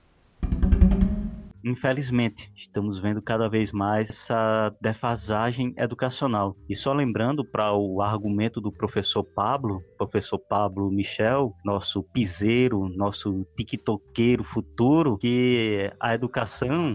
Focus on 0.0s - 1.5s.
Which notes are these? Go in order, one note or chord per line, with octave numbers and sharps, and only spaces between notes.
D#3
E3
F#3
G3
F#3
G3
G#3